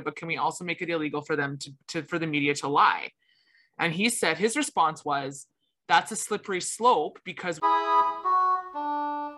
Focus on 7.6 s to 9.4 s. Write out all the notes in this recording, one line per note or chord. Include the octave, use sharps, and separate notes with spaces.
E4 G#4 B5 D#6
F#4
D4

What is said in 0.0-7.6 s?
but can we also make it illegal for them to, to for the media to lie? And he said his response was, that's a slippery slope because